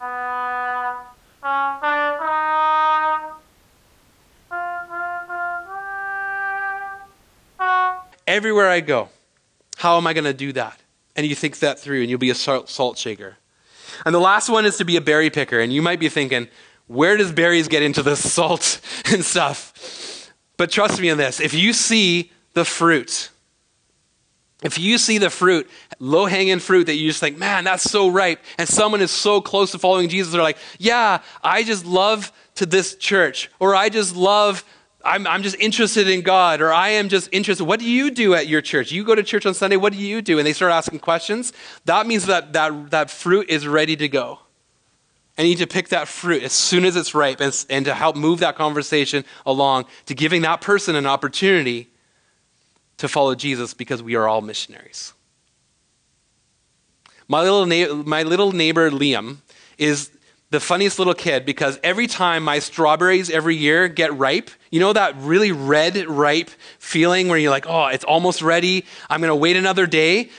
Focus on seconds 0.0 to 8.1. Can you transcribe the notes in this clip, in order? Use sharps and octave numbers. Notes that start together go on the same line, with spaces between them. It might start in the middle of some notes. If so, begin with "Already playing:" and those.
Already playing: B3
C#4
D4
D#4
F4
F4
F4
G4
F#4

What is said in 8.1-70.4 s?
everywhere I go. How am I going to do that? And you think that through and you'll be a salt shaker. And the last one is to be a berry picker. And you might be thinking, where does berries get into the salt and stuff? But trust me on this if you see the fruit, if you see the fruit, low hanging fruit that you just think, man, that's so ripe, and someone is so close to following Jesus, they're like, yeah, I just love to this church, or I just love, I'm, I'm just interested in God, or I am just interested. What do you do at your church? You go to church on Sunday, what do you do? And they start asking questions. That means that that, that fruit is ready to go. I need to pick that fruit as soon as it's ripe and, and to help move that conversation along to giving that person an opportunity to follow Jesus because we are all missionaries. My little, na- my little neighbor Liam is the funniest little kid because every time my strawberries every year get ripe, you know that really red, ripe feeling where you're like, oh, it's almost ready. I'm going to wait another day.